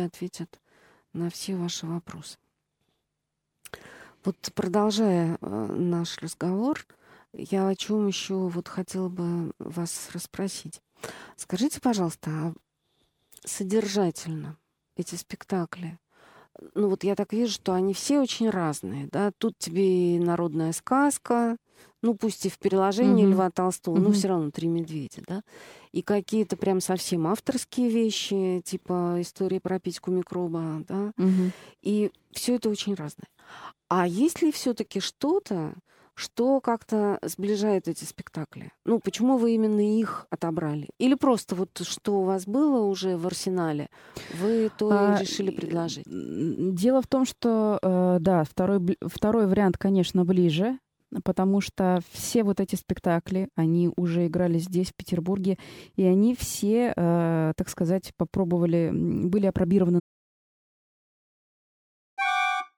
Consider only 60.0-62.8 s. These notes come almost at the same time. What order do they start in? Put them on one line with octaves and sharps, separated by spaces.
G5 C#6 F#5 D6